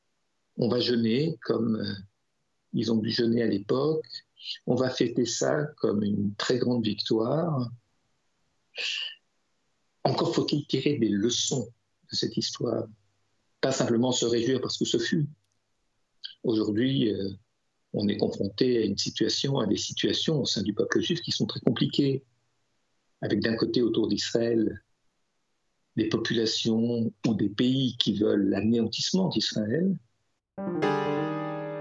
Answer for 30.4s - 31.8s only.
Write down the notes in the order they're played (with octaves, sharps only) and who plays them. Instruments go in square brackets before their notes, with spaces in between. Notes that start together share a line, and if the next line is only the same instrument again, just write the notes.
[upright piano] G3
F3
D#3
[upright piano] D3 [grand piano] G3 D4 G#4
[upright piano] D3
D#3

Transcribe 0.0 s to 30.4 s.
on va jeûner comme euh, ils ont dû jeûner à l'époque. On va fêter ça comme une très grande victoire. Encore faut-il tirer des leçons de cette histoire. Pas simplement se réjouir parce que ce fut. Aujourd'hui, euh, on est confronté à une situation, à des situations au sein du peuple juif qui sont très compliquées. Avec d'un côté autour d'Israël des populations ou des pays qui veulent l'anéantissement d'Israël,